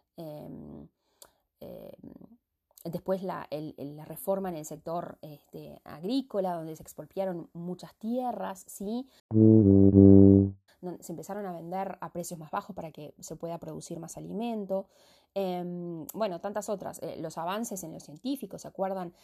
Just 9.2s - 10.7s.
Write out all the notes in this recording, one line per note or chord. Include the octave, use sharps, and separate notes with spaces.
A2
G2
G2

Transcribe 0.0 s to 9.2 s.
Em, em, Después la, reforma en el sector este, agrícola, donde se expropiaron muchas tierras, ¿sí?